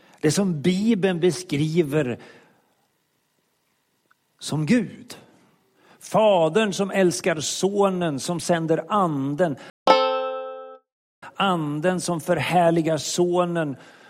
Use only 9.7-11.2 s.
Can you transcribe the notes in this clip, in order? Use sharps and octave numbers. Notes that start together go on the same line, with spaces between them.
C4 A4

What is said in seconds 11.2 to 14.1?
Anden som förhärligar sonen,